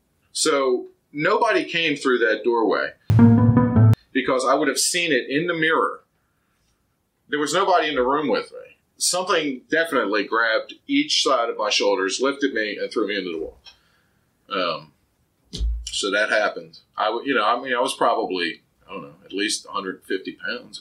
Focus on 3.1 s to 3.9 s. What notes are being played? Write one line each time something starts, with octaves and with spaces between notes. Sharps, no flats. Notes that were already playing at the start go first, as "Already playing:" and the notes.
Already playing: A2
A#2 A#3
B3
A#2
B3
A2 A3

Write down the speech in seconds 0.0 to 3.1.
So nobody came through that doorway